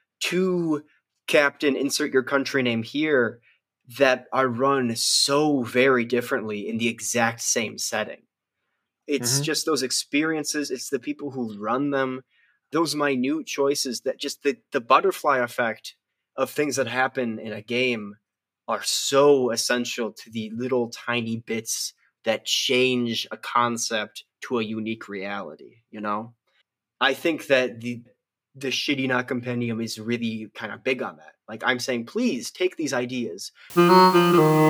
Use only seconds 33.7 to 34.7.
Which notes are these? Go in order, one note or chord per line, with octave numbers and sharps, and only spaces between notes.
F3
F#3
F3
F3
D#3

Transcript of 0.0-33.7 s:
two captain insert your country name here that are run so very differently in the exact same setting. It's Mhm. just those experiences, it's the people who run them, those minute choices that just the, the butterfly effect of things that happen in a game are so essential to the little tiny bits that change a concept to a unique reality, you know? I think that the the shitty not compendium is really kind of big on that. Like I'm saying, please take these ideas,